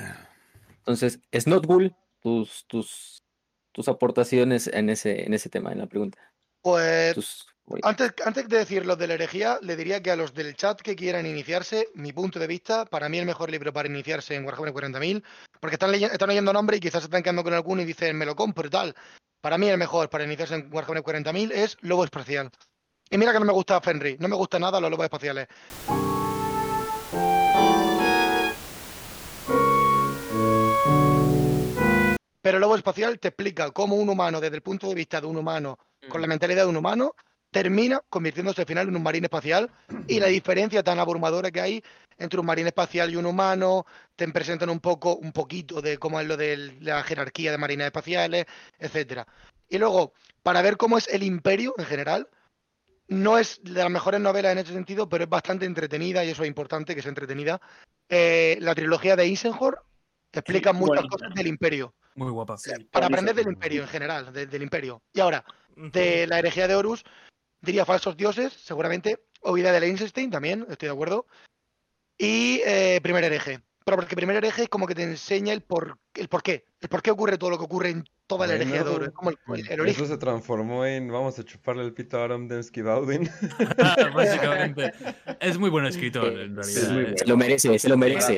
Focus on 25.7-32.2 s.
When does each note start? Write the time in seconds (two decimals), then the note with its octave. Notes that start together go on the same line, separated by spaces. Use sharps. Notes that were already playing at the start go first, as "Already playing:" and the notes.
25.88 G2 C3 D#3 A4 G#5 C#6
27.13 F3 D#4 A4 G5
27.54 F3 F#3 G#3 A3 E4 D5
27.98 B3 A4 A#4 G#5
29.48 C#2 C#4 A#4 B4 C#6
30.30 A2 C#5
30.85 B1 D3
31.77 D#2 G#2 F4 B4